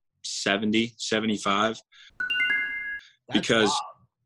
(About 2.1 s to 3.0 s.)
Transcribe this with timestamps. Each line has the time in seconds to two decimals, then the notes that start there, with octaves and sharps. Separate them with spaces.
2.20 F#6
2.30 F7
2.40 C7
2.50 G#6